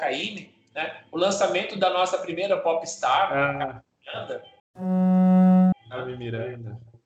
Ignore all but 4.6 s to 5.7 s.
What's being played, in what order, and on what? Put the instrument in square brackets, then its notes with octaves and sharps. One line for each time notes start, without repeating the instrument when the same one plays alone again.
[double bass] F#3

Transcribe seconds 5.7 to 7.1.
Né? Miranda.